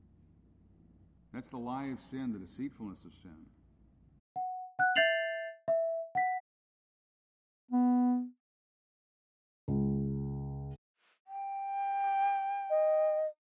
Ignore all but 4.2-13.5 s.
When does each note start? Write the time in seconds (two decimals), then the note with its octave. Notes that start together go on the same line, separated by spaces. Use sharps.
4.36 F#5
4.79 F#5 F#6
4.96 E5 G6 A6 C7 F7 F#7
5.68 E5
6.15 F#5 B6
7.71 B3
9.68 C#2
11.27 G5
12.70 D#5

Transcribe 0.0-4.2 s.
That's the lie of sin, the deceitfulness of sin.